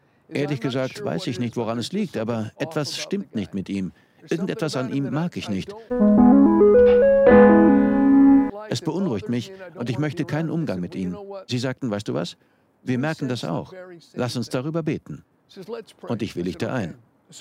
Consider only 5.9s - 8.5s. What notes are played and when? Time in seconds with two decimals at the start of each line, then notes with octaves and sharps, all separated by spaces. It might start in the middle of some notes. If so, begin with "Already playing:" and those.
Already playing: B3
5.99 G#3
6.18 G#3 B3
6.32 C#4
6.46 E4
6.61 G#4
6.74 B4
7.02 C#5
7.27 B3
7.30 G#3 B4
7.49 E4
7.68 C#4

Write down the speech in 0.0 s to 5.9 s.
ehrlich gesagt weiß ich nicht, woran es liegt, aber etwas stimmt nicht mit ihm. Irgendetwas an ihm mag ich nicht.